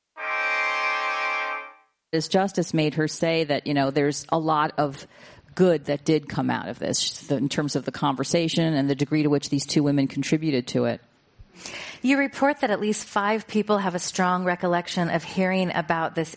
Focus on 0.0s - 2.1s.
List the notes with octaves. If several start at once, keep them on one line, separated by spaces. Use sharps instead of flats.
C#4 D#4 A4 C5 G5 D6